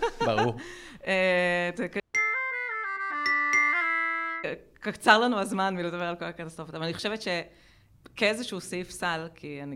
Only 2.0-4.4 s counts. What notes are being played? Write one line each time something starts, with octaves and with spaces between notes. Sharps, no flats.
A4 C7
C5
B4
A4
G4
G4
D4
B6
C7
F4
E4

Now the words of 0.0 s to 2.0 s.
ברור. אה,